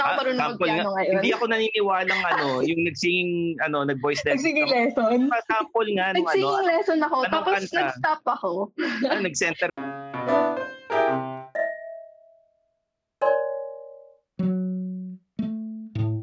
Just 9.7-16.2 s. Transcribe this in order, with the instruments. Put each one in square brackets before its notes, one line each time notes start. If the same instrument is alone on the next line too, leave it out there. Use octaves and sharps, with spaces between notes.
[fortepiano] C#3
B2
B3 D4 E4 B4
C5
E4 G4 G#4 A#4
C3
[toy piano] D#5 E5
A#4 C#5 D5 G#5 C6
[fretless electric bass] F#3
A3
A2